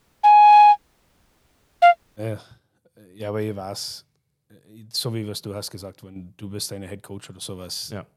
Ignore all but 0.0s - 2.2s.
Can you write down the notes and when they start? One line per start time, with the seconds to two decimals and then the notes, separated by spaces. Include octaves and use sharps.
0.23 G#5
1.82 F5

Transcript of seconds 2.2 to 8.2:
Ja, ja, aber ich weiß, so wie was du hast gesagt, wenn du bist ein Head Coach oder sowas, Ja.